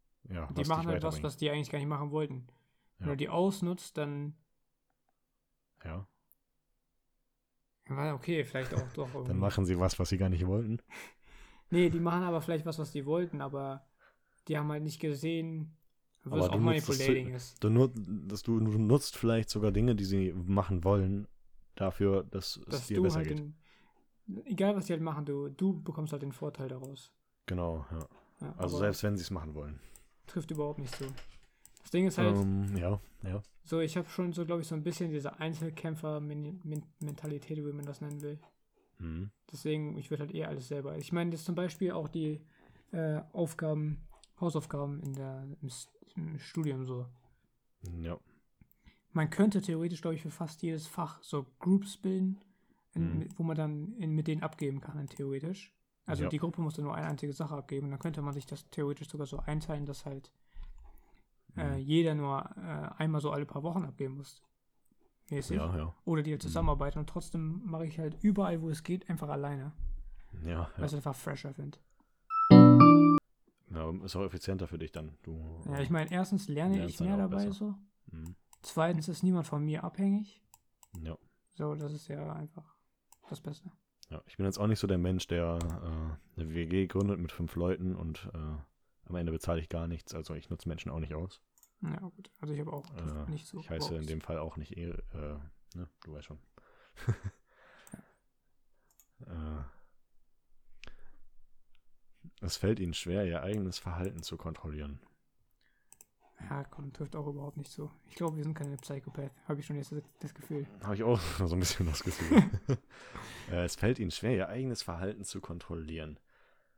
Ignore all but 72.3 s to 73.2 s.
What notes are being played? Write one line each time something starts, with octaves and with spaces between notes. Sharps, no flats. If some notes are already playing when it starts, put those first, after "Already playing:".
Already playing: E6
B2 F#3 B3 D4
E3 D4 D6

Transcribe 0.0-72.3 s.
Ja, Die machen halt was, was die eigentlich gar nicht machen wollten. Wenn Ja. du die ausnutzt, dann, Ja. okay, vielleicht auch doch irgendwie. Dann machen sie was, was sie gar nicht wollten. Nee, die machen aber vielleicht was, was die wollten, aber die haben halt nicht gesehen, was Aber auch du nutzt das manipulating zu- ist. Du, nut, dass du, du nutzt vielleicht sogar Dinge, die sie machen wollen, dafür, dass es Dass dir du besser halt geht. den, egal was die halt machen, du, du bekommst halt den Vorteil daraus. Genau, ja. Ja, Also selbst wenn sie es machen wollen. Trifft überhaupt nicht zu. Das Ding ist halt, Ähm, ja, ja. so, ich habe schon so, glaube ich, so ein bisschen diese Einzelkämpfer-Mentalität, wie man das nennen will. Mhm. Deswegen, ich würde halt eher alles selber. Ich meine, das zum Beispiel auch die äh, Aufgaben, Hausaufgaben in der, im, im Studium so. Ja. Man könnte theoretisch, glaube ich, für fast jedes Fach so Groups bilden, in, Mhm. wo man dann in, mit denen abgeben kann, theoretisch. Also Ja. die Gruppe musste nur eine einzige Sache abgeben. Und dann könnte man sich das theoretisch sogar so einteilen, dass halt äh, Mhm. jeder nur äh, einmal so alle paar Wochen abgeben muss. Mäßig. Ja, ja. Oder die halt zusammenarbeiten. Und trotzdem mache ich halt überall, wo es geht, einfach alleine. Ja, Weil ich es einfach fresher finde.